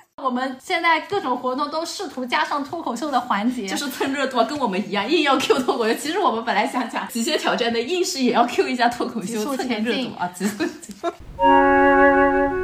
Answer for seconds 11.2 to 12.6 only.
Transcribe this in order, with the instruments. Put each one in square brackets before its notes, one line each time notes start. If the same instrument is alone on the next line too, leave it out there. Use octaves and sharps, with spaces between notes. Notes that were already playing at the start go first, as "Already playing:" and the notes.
[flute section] C#4 F#4 C#5 A#5
F#4